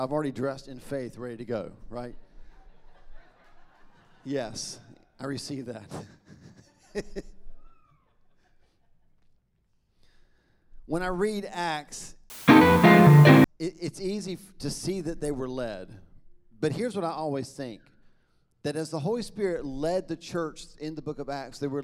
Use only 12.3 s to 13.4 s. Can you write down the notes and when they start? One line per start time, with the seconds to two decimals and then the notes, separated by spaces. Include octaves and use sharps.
12.49 A#3 C4 D#4 G4 A4
12.61 F2 B4
12.84 F3 G#3 A3 F4
13.06 D3
13.25 G#3 C4 E4 F#4 A#4 D5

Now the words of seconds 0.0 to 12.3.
I've already dressed in faith, ready to go, right? Yes, I receive that. when I read Acts,